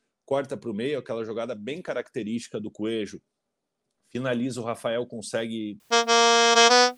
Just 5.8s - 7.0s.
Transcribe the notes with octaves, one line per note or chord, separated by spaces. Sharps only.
A#3
A#3
A#3
B3